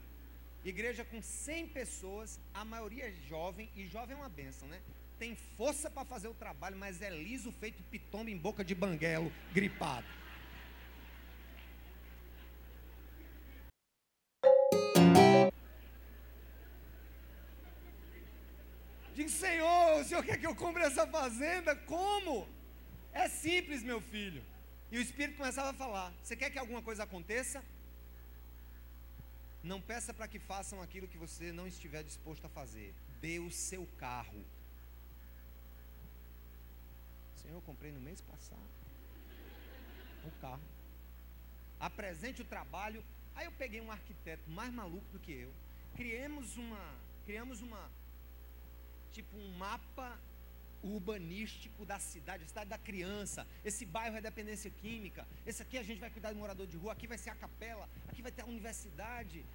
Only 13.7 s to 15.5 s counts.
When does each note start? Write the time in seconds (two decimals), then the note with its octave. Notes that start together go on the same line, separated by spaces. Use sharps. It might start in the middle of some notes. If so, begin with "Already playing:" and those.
14.44 C5 C#5 G#5
14.72 G#4
14.95 F#2 B2 F3
15.15 C3 G3 E4 G4 F#5
15.34 C#5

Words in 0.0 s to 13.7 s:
Igreja com 100 pessoas, a maioria é jovem, e jovem é uma benção, né? Tem força para fazer o trabalho, mas é liso feito pitombo em boca de banguelo, gripado.